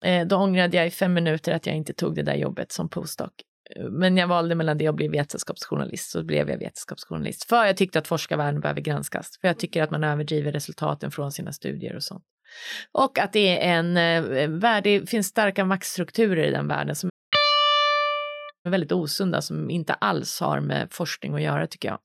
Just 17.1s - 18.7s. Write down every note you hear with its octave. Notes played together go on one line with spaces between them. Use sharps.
D5